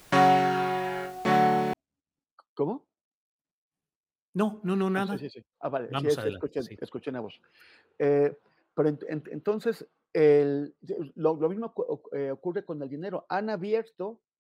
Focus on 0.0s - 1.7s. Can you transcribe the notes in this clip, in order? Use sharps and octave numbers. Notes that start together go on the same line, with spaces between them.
C#3 F#3 C#4 F#4
D3 F#3 A3 F#4